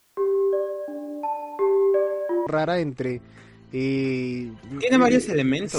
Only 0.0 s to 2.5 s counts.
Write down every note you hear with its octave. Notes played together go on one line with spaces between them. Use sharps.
G4
D5
D4
A5
G4
D5
F4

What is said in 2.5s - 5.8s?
rara entre... Eh, tiene varios elementos.